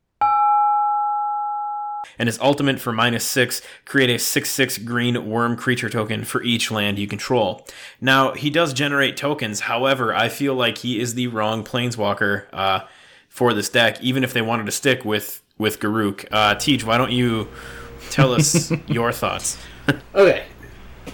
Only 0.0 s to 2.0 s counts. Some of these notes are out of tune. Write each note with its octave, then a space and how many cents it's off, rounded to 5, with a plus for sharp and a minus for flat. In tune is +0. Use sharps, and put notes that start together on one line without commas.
G#5 +0 E6 +20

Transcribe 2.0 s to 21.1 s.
And his ultimate for minus six create a six six green worm creature token for each land you control. Now he does generate tokens. However, I feel like he is the wrong planeswalker uh, for this deck. Even if they wanted to stick with with Garruk, uh, Tej, why don't you tell us your thoughts? Okay.